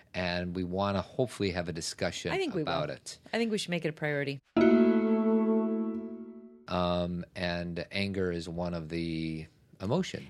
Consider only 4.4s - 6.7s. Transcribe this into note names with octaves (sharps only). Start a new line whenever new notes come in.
A3 A#3 E4 F#4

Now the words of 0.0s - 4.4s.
And we want to hopefully have a discussion I think we about will. it. I think we should make it a priority.